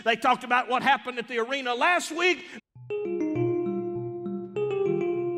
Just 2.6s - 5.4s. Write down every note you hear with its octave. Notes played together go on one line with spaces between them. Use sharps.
B2
G#4
G3 F4
D#4
B2 F4
G3
B2
G3
C3 G#4
G4
D#3 G3 F4
F4
C3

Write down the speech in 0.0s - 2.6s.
They talked about what happened at the arena last week.